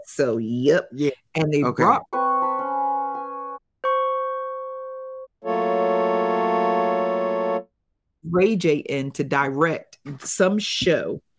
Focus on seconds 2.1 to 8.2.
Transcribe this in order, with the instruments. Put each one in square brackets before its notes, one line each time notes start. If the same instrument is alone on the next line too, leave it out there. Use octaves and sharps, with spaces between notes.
[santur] C4 B4 C#5 C#6
A5 B5
C#4
G#5
[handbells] C5 C#6
[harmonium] F#3 A3 A#3 F4 A4 C#5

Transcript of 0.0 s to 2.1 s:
so. Yep. Yeah. And they Okay. brought